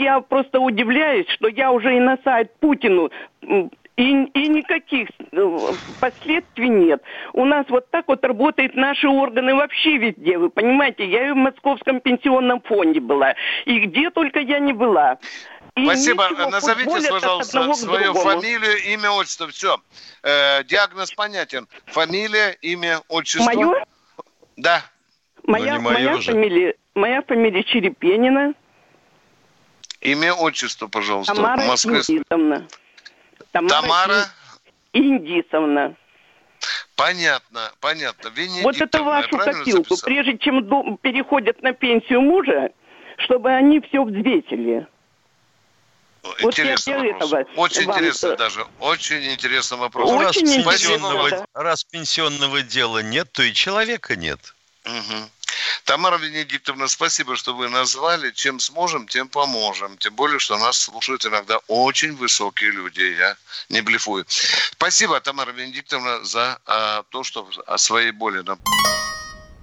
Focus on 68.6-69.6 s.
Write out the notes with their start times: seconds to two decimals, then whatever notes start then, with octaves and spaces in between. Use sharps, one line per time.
68.66 C6
68.72 B5
68.79 C#6
68.85 D#5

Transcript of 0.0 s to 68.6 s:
я просто удивляюсь, что я уже и на сайт Путину и, и никаких э, последствий нет. У нас вот так вот работают наши органы вообще везде, вы понимаете? Я и в Московском пенсионном фонде была, и где только я не была. Спасибо. Назовите, пожалуйста, свою фамилию, имя, отчество. Все. диагноз понятен. Фамилия, имя, отчество. Мое? Да. Моя, моя фамилия, моя фамилия Черепенина, Имя, отчество, пожалуйста. Тамара Москве. Индисовна. Тамара? Индисовна. Понятно, понятно. Венедиктовна, Вот это вашу копилку. записал? Прежде чем переходят на пенсию мужа, чтобы они все взвесили. Интересный вопрос. этого Очень вам, интересно э, даже. Очень интересный вопрос. раз, Очень интересно, пенсионного, да. раз пенсионного дела нет, то и человека нет. Мгм. Тамара Венедиктовна, спасибо, что вы назвали. Чем сможем, тем поможем. Тем более, что нас слушают иногда очень высокие люди. Я не блефую. Спасибо, Тамара Венедиктовна, за а, то, что о своей боли нам